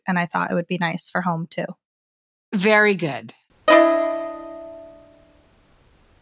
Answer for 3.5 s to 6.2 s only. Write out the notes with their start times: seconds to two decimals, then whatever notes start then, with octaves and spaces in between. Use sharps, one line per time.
3.68 D4 E4 D#5